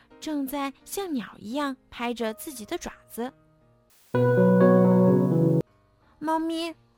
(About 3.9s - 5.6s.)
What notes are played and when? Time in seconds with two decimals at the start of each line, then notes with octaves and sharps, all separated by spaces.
4.14 B2 B4
4.37 F#3
4.61 B2 C#5
4.85 F#3
5.08 C#3
5.32 E3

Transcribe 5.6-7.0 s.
猫咪，